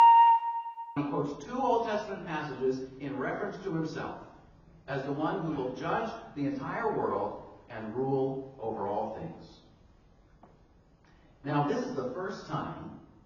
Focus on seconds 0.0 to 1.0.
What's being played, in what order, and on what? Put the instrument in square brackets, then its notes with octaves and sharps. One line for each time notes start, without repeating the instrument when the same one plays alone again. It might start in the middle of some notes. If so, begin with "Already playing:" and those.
Already playing: [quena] A#5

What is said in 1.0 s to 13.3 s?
He quotes two Old Testament passages in reference to himself as the one who will judge the entire world and rule over all things. Now, this is the first time